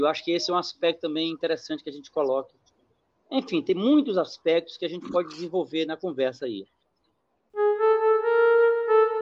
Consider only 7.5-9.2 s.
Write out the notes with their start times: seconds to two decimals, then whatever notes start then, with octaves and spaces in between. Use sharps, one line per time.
7.56 G#4
7.78 A4
8.00 A4
8.22 A#4
8.89 A4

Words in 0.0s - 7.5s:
Eu acho que esse é um aspecto também interessante que a gente coloca. Enfim, tem muitos aspectos que a gente pode desenvolver na conversa aí.